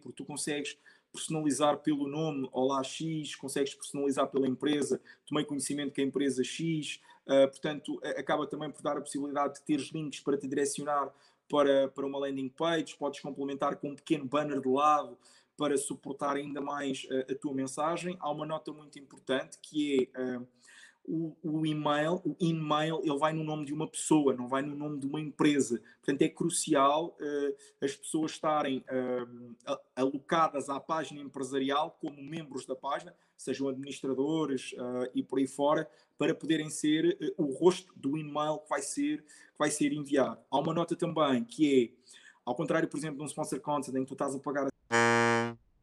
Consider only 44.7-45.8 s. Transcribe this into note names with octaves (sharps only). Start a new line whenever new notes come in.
A#2